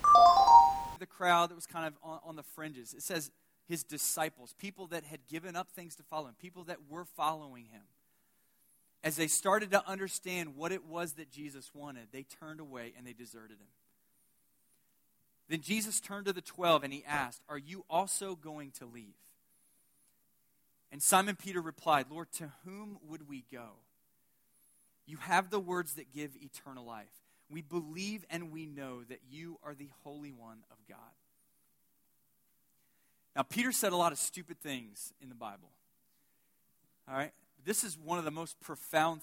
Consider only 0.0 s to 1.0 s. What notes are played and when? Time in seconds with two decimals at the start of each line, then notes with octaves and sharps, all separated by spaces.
0.04 D6
0.15 F5
0.26 C6
0.37 G5
0.47 A#5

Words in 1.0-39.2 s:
the crowd that was kind of on, on the fringes. It says his disciples, people that had given up things to follow him, people that were following him as they started to understand what it was that Jesus wanted, they turned away and they deserted him. Then Jesus turned to the twelve and he asked, Are you also going to leave? And Simon Peter replied, Lord, to whom would we go? You have the words that give eternal life. We believe and we know that you are the Holy One of God. Now, Peter said a lot of stupid things in the Bible. All right? this is one of the most profound